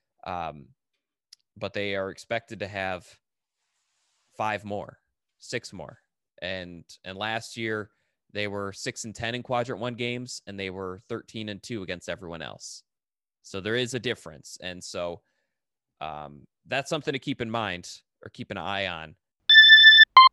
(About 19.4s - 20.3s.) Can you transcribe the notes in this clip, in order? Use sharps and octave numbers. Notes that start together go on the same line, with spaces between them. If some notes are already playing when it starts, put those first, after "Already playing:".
A6
C6